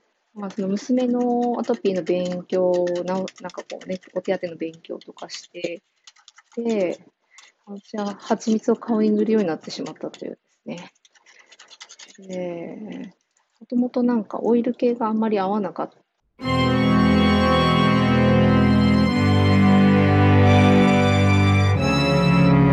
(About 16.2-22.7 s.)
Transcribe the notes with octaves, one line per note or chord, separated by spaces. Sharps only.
E2 B2 G#3 C4 C6
C#6
C6
G2 D3 G3 B3
D6
D6
D2 C#3 F3 E6